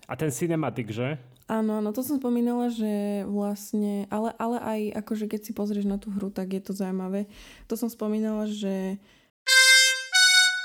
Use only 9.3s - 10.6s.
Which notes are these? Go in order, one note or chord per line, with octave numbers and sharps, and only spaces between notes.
C5
F#5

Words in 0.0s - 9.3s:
A ten cinematic, že? Áno, no to som spomínala, že vlastne, ale, ale aj akože keď si pozrieš na tú hru, tak je to zaujímavé. To som spomínala, že